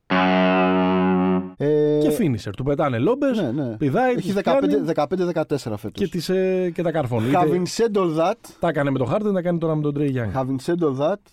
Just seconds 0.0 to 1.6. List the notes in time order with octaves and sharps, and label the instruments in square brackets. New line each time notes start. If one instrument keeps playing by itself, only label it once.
[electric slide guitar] F#2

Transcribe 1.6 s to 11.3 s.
Ε, Και finisher. Του πετάνε λόμπε, ναι, ναι. πηδάει, Έχει τις κάνει 15-14 φέτος. και, τις, ε, και τα καρφώνει. Είτε Having said all that, τα έκανε με τον Χάρτεν, τα κάνει τώρα με τον Τρέι Γιάνγκ. Having said all that,